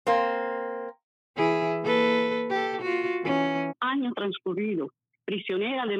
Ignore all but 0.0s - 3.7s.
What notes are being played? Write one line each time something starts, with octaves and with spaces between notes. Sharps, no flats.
A#3 C4
E3 E4 G#4
A#3 A4 B4
G4 A4
F4 F#4
E3 C#4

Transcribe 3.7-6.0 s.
años transcurridos, prisionera del